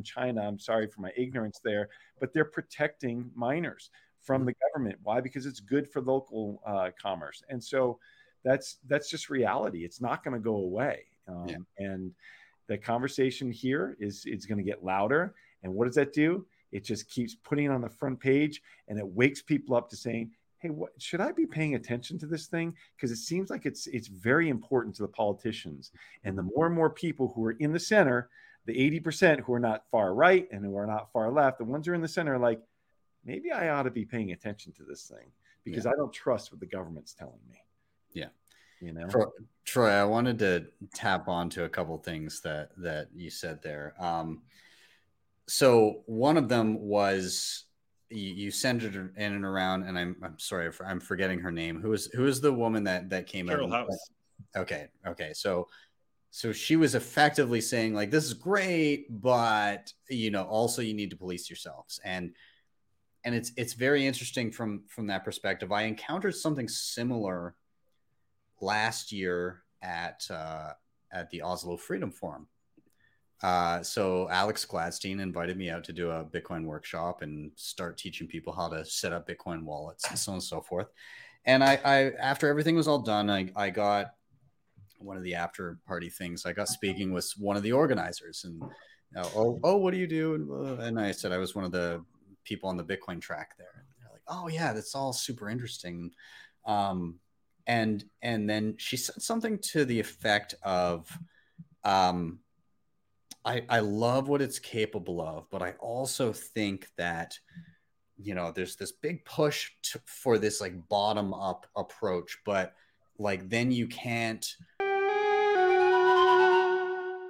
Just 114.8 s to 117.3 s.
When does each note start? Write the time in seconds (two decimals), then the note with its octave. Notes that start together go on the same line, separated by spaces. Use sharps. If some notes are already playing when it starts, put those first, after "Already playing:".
Already playing: G4 G5
115.09 G#4
115.55 F#4 F#5
115.68 G5
115.79 G#5
115.92 B5
116.06 B5
116.15 C6
116.27 B5
116.38 A5
116.50 A#5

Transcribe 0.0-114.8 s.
China. I'm sorry for my ignorance there, but they're protecting miners from the government. Why? Because it's good for local uh, commerce, and so that's that's just reality. It's not going to go away, um, yeah. and the conversation here is it's going to get louder. And what does that do? It just keeps putting it on the front page, and it wakes people up to saying, "Hey, what should I be paying attention to this thing?" Because it seems like it's it's very important to the politicians, and the more and more people who are in the center, the eighty percent who are not far right and who are not far left, the ones who are in the center, are like maybe I ought to be paying attention to this thing because yeah. I don't trust what the government's telling me. Yeah. You know, Troy, I wanted to tap onto a couple things that that you said there. Um, so one of them was you, you sent it in and around, and I'm I'm sorry, I'm forgetting her name. Who is who is the woman that that came Carol out? House. Okay, okay, so so she was effectively saying like this is great, but you know also you need to police yourselves and and it's it's very interesting from from that perspective. I encountered something similar last year at uh, at the Oslo Freedom Forum. Uh, so Alex Gladstein invited me out to do a Bitcoin workshop and start teaching people how to set up Bitcoin wallets and so on and so forth. And I, I after everything was all done, I, I got one of the after party things. I got speaking with one of the organizers and. oh, oh, what do you do? And I said I was one of the people on the Bitcoin track there. And they're like, oh yeah, that's all super interesting. Um, and and then she said something to the effect of, um, I I love what it's capable of, but I also think that you know there's this big push to, for this like bottom up approach, but like then you can't